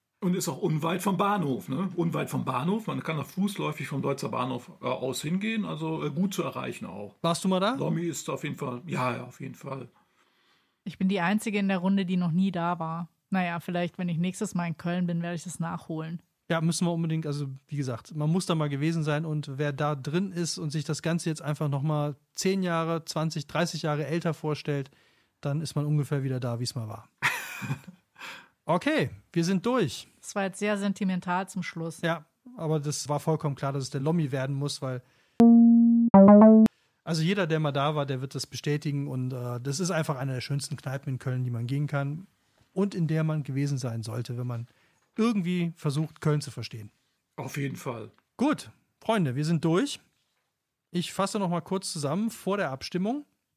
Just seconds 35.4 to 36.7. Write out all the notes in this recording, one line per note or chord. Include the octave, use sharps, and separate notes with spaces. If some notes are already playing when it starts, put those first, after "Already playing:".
Already playing: A#3
G3
G#3
A3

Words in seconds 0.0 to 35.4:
Und ist auch unweit vom Bahnhof, ne? Unweit vom Bahnhof. Man kann auch fußläufig vom Deutzer Bahnhof äh, aus hingehen, also äh, gut zu erreichen auch. Warst du mal da? Lommi ist auf jeden Fall, ja, ja, auf jeden Fall. Ich bin die Einzige in der Runde, die noch nie da war. Naja, vielleicht, wenn ich nächstes Mal in Köln bin, werde ich das nachholen. Ja, müssen wir unbedingt, also wie gesagt, man muss da mal gewesen sein und wer da drin ist und sich das Ganze jetzt einfach nochmal 10 Jahre, 20, 30 Jahre älter vorstellt, dann ist man ungefähr wieder da, wie es mal war. Okay, wir sind durch. Das war jetzt sehr sentimental zum Schluss. Ja, aber das war vollkommen klar, dass es der Lommi werden muss, weil